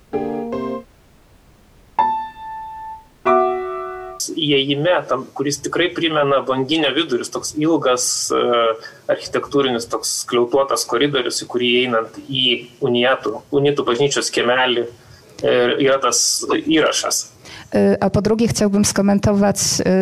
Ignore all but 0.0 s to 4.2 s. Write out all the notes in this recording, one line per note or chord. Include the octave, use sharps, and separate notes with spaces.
D3 A#3 G4 G#4
C3 C5
A5
F#4 E5 F#5 D6